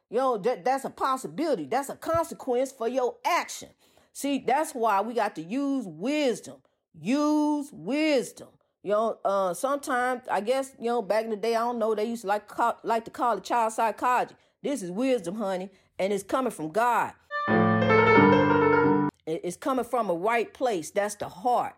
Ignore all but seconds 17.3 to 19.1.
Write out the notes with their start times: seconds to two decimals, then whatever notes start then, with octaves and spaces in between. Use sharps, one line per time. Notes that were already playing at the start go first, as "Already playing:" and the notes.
Already playing: D5
17.48 A2 F3
17.82 C5
17.89 A4
17.98 A#4
18.07 A4
18.15 G2 D3 G3 A#4
18.32 C5
18.50 A#4
18.61 A4
18.73 A#4
18.84 D3 G3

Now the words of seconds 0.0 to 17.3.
You know, that, that's a possibility. That's a consequence for your action. See, that's why we got to use wisdom. Use wisdom. You know, uh, sometimes I guess you know back in the day, I don't know they used to like call, like to call it child psychology. This is wisdom, honey, and it's coming from God.